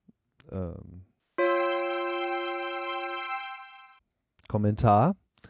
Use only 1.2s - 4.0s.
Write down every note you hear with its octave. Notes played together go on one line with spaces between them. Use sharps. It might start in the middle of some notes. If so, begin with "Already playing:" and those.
F4 C#5 G5 C6 E6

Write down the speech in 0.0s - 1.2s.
äh,